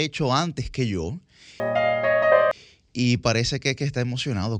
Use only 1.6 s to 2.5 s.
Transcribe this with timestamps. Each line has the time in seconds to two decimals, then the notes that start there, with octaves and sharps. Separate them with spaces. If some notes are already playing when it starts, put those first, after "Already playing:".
Already playing: A#2 G3 C#5 D#5
1.75 D#5 F5
2.03 C#5 D#5
2.22 D#5
2.32 C5 D5